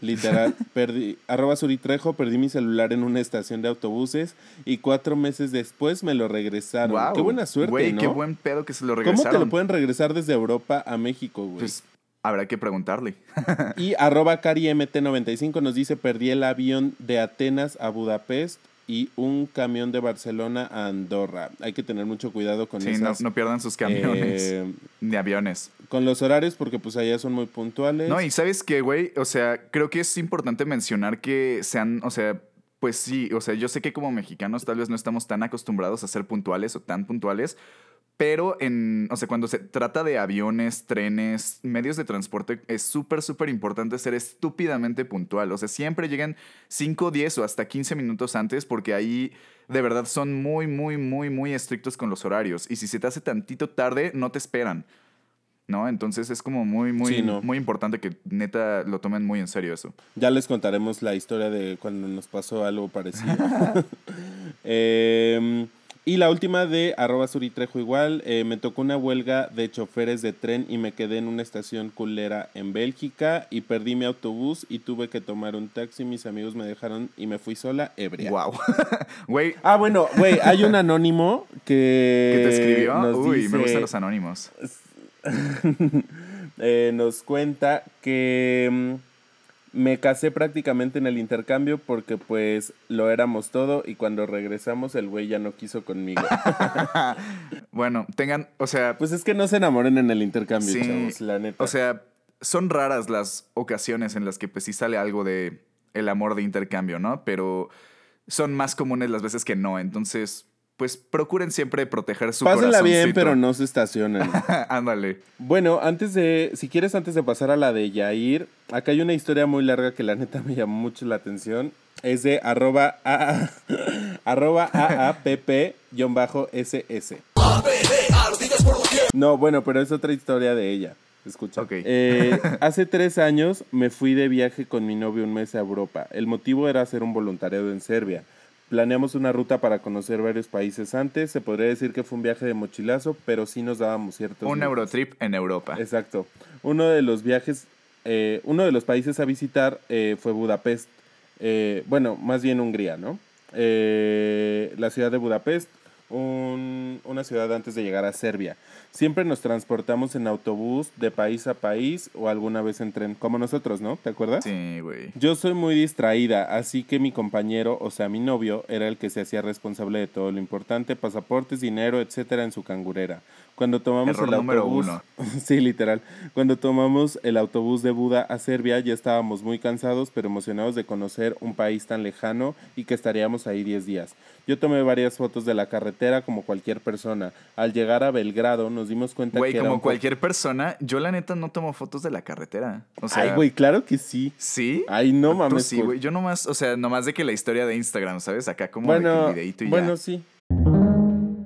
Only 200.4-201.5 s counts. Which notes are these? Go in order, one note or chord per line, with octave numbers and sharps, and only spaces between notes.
F2
E2
D#3
G3
G#3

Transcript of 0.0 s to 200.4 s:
Literal, perdí... Arroba Suritrejo, perdí mi celular en una estación de autobuses y cuatro meses después me lo regresaron. Qué buena suerte, Güey, qué buen pedo que se lo regresaron. ¿Cómo te lo pueden regresar desde Europa a México, güey? Pues habrá que preguntarle. y arroba CariMT95 nos dice, perdí el avión de Atenas a Budapest y un camión de Barcelona a Andorra. Hay que tener mucho cuidado con sí, no, pierdan sus camiones eh, ni aviones. Con los horarios porque pues allá son muy puntuales. No, y ¿sabes qué, güey? O sea, creo que es importante mencionar que sean, o sea, pues sí, o sea, yo sé que como mexicanos tal vez no estamos tan acostumbrados a ser puntuales o tan puntuales, pero en, o sea, cuando se trata de aviones, trenes, medios de transporte, es súper, súper importante ser estúpidamente puntual. O sea, siempre llegan 5, 10 o hasta 15 minutos antes porque ahí de verdad son muy, muy, muy, muy estrictos con los horarios. Y si se te hace tantito tarde, no te esperan. ¿no? Entonces es como muy, muy, muy importante que neta lo tomen muy en serio eso. Ya les contaremos la historia de cuando nos pasó algo parecido. eh, y la última de arroba suritrejo igual, eh, me tocó una huelga de choferes de tren y me quedé en una estación culera en Bélgica y perdí mi autobús y tuve que tomar un taxi, mis amigos me dejaron y me fui sola, ebria. Wow. güey. Ah, bueno, güey, hay un anónimo que... ¿Que te escribió? Uy, me gustan los anónimos. Eh, nos cuenta que mm, me casé prácticamente en el intercambio porque pues lo éramos todo y cuando regresamos el güey ya no quiso conmigo. bueno, tengan, o sea... Pues es que no se enamoren en el intercambio, chavos, la neta. O sea, son raras las ocasiones en las que pues sí sale algo de el amor de intercambio, ¿no? Pero son más comunes las veces que no, entonces pues procuren siempre proteger su Pásenla bien, pero no se estacionen. Ándale. bueno, antes de, si quieres, antes de pasar a la de Yair, acá hay una historia muy larga que la neta me llamó mucho la atención. Es de arroba, a, arroba AAPP-SS. No, bueno, pero es otra historia de ella. Escucha. Eh, hace tres años me fui de viaje con mi novio un mes a Europa. El motivo era hacer un voluntariado en Serbia. Planeamos una ruta para conocer varios países antes. Se podría decir que fue un viaje de mochilazo, pero sí nos dábamos ciertos. Un Eurotrip en Europa. Exacto. Uno de los viajes, eh, uno de los países a visitar eh, fue Budapest. Eh, bueno, más bien Hungría, ¿no? la ciudad de Budapest, una ciudad antes de llegar a Serbia. Siempre nos transportamos en autobús de país a país o alguna vez en tren, como nosotros, ¿no? ¿Te acuerdas? Sí, güey. Yo soy muy distraída, así que mi compañero, o sea, mi novio, era el que se hacía responsable de todo lo importante, pasaportes, dinero, etcétera, en su cangurera. Cuando tomamos el autobús, sí, literal. Cuando tomamos el autobús de Buda a Serbia, ya estábamos muy cansados, pero emocionados de conocer un país tan lejano y que estaríamos ahí 10 días. Yo tomé varias fotos de la carretera como cualquier persona. Al llegar a Belgrado nos dimos cuenta que como cualquier persona, yo la neta no tomo fotos de la carretera. O sea, Ay, güey, claro que sí. ¿Sí? Ay, no mames. sí, güey. Yo nomás, o sea, nomás de que la historia de Instagram, ¿sabes? Acá como de que el videito y Bueno, sí.